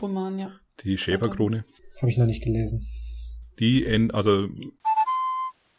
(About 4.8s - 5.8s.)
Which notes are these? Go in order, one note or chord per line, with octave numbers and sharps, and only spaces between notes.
A5
A5
C6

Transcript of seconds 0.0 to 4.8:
Roman, ja. Die Schäferkrone. Habe ich noch nicht gelesen. Die, end, also